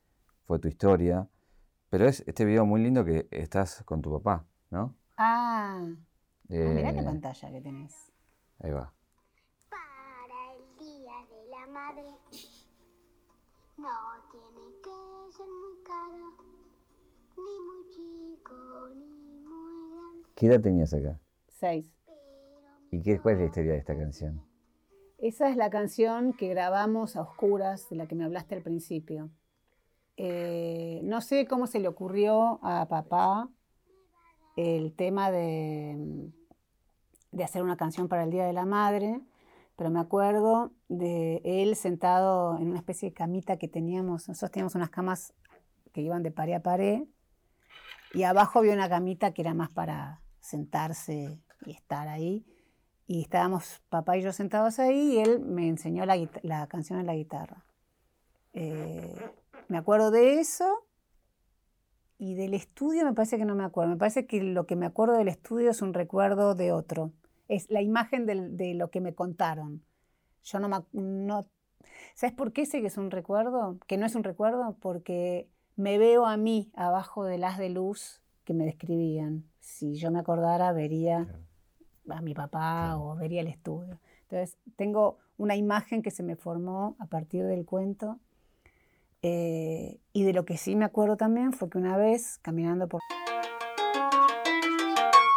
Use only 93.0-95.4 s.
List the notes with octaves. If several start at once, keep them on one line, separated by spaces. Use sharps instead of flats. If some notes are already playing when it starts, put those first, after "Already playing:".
Already playing: A#5
F4
A#3
A#3
A#3
G#4
C#4
C#4
A#3
E4
E4
G4
A#3
A#3 C#6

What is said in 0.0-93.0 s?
fue tu historia. Pero es este video muy lindo que estás con tu papá, ¿no? Ah, ah, mirá qué Eh, pantalla que tenés. Ahí va. Para el día de la madre no tiene que ser muy caro, ni muy chico, ni muy grande, ¿Qué edad tenías acá? Seis. pero ¿Y qué, cuál es la historia de esta canción? Esa es la canción que grabamos a oscuras, de la que me hablaste al principio. Eh, no sé cómo se le ocurrió a papá el tema de, de hacer una canción para el Día de la Madre, pero me acuerdo de él sentado en una especie de camita que teníamos. Nosotros teníamos unas camas que iban de pared a pared y abajo había una camita que era más para sentarse y estar ahí. Y estábamos papá y yo sentados ahí y él me enseñó la, canción en la guitarra. Eh, me acuerdo de eso y del estudio me parece que no me acuerdo. Me parece que lo que me acuerdo del estudio es un recuerdo de otro. Es la imagen del- de lo que me contaron. Yo no, me no... ¿Sabes por qué sé que es un recuerdo? Que no es un recuerdo porque me veo a mí abajo del haz de luz que me describían. Si yo me acordara, vería a mi papá o vería el estudio. Entonces, tengo una imagen que se me formó a partir del cuento. Eh, y de lo que sí me acuerdo también fue que una vez, caminando por